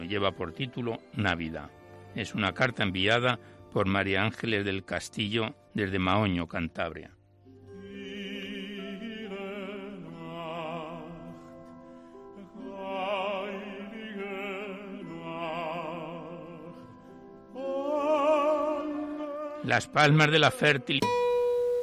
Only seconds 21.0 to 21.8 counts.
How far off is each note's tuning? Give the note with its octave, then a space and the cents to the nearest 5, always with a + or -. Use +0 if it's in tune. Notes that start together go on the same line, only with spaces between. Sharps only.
B4 -25